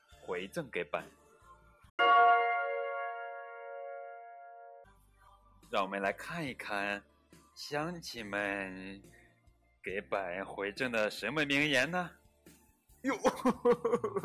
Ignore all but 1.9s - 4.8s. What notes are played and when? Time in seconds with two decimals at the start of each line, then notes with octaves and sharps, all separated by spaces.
1.99 A#4 C#5 F5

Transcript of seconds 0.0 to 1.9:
回赠给本。